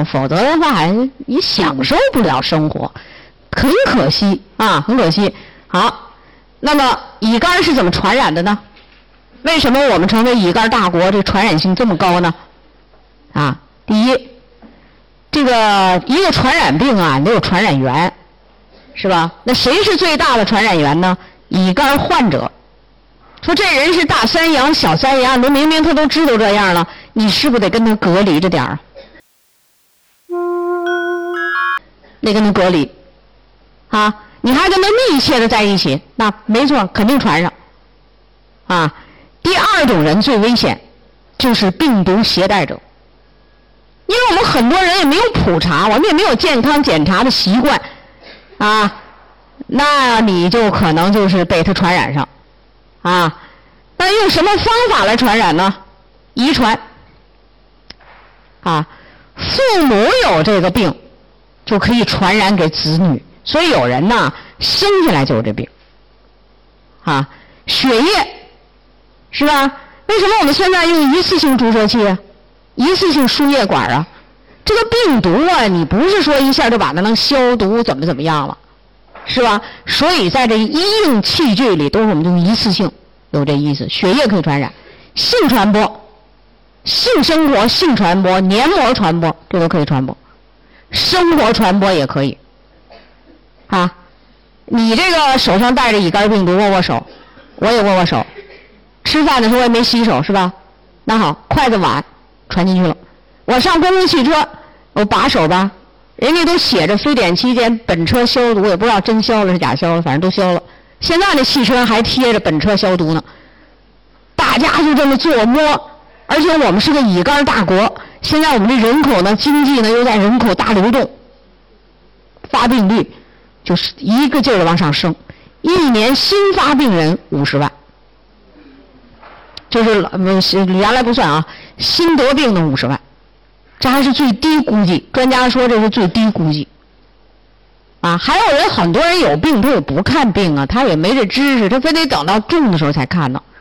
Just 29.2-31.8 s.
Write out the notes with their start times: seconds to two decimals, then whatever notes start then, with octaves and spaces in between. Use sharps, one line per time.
30.30 F4
30.86 F#6
31.34 E6 G#6
31.52 C#6 F6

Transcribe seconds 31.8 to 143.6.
得跟他隔离，啊，你还跟他密切的在一起，那没错，肯定传上。啊，第二种人最危险。就是病毒携带者，因为我们很多人也没有普查，我们也没有健康检查的习惯，啊，那你就可能就是被他传染上，啊，那用什么方法来传染呢？遗传，啊，父母有这个病，就可以传染给子女，所以有人呢生下来就有这病，啊，血液，是吧？为什么我们现在用一次性注射器、一次性输液管啊？这个病毒啊，你不是说一下就把它能消毒怎么怎么样了，是吧？所以在这医用器具里都是我们用一次性，有这意思。血液可以传染，性传播、性生活、性传播、黏膜传播，这都可以传播。生活传播也可以，啊。你这个手上带着乙肝病毒，握握手，我也握握手。吃饭的时候我也没洗手，是吧？那好，筷子碗传进去了。我上公共汽车，我把手吧，人家都写着非典期间本车消毒，也不知道真消了是假消了，反正都消了。现在那汽车还贴着本车消毒呢。大家就这么做摸，而且我们是个乙肝大国，现在我们的人口呢，经济呢又在人口大流动，发病率就是一个劲儿的往上升，一年新发病人五十万。就是呃是原来不算啊，新得病的五十万，这还是最低估计。专家说这是最低估计。啊，还有人很多人有病他也不看病啊，他也没这知识，他非得等到重的时候才看呢，